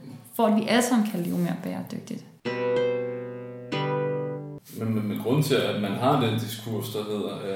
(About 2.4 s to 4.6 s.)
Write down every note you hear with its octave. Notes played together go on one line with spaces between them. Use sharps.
B2 G3 C4 B4
C5
D3 G3 B3 B4